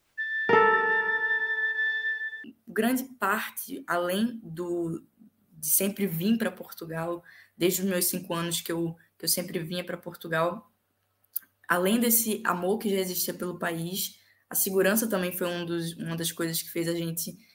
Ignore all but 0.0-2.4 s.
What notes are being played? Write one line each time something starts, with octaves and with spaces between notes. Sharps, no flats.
A6
A4 A#4
A6